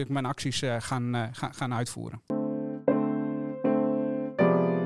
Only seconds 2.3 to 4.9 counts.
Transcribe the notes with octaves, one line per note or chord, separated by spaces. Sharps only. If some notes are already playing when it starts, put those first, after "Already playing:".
Already playing: D3 A3 C4
D3 A3 C4 C5
D3 A3 C4
C3 F3 G#3 B3 D5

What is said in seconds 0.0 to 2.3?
ik mijn acties gaan, gaan, gaan uitvoeren.